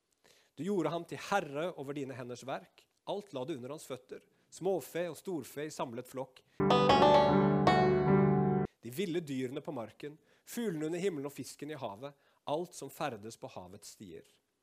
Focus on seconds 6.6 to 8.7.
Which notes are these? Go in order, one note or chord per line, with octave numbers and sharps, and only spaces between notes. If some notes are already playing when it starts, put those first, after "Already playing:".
Already playing: D2 D3 G3
B3
D2 C#4
D4
C#4
D3 G3
D2 F#4
D3 G3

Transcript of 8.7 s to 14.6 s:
de ville dyrene på marken, fuglene under himmelen og fisken i havet, alt som ferdes på havets stier.